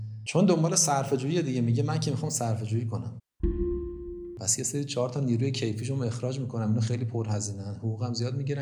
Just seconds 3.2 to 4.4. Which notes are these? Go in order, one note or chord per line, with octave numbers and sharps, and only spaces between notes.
F4